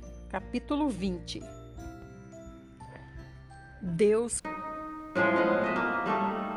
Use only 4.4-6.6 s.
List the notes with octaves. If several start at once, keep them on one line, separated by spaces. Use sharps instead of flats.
D#4
A2 F3 G#3 G#4
B3 D#5 F5
A3 D#5 E5
A#3
G3 A3 D#4 A4